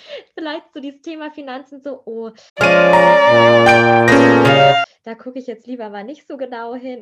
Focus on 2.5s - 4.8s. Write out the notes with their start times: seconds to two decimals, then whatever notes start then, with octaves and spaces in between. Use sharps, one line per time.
2.61 F3 G#3 C#4 D5 F6 D#7
2.93 A#5
3.30 A#2
3.66 G5 G6 D7
4.08 B3 C#4 G#4 A4 A#6
4.45 C#3 G3 D#4 F5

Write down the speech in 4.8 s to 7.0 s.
da gucke ich jetzt lieber mal nicht so genau hin.